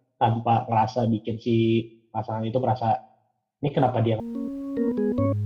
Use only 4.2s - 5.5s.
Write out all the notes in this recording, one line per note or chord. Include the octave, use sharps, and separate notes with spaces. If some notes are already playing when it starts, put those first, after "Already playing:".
Already playing: A#3
C#4
A#3 B3 A#4
G#3 G#4
G#2 C#4 C#5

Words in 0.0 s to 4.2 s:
tanpa ngerasa bikin si pasangan itu merasa ini kenapa dia